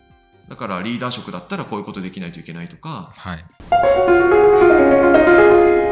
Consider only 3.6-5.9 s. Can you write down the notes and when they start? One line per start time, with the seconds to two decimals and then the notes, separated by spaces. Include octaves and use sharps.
3.72 F5
3.83 C#5
3.96 F#4
4.08 F4
4.20 F#4
4.31 G#4
4.43 G#4
4.53 F#4
4.61 F4
4.70 D#4
4.79 C#4
4.91 C#4
5.03 F4
5.14 D#4
5.27 F4
5.38 G#4
5.50 F4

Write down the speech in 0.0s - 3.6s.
だからリーダー職だったらこういうことできないといけないとか、はい。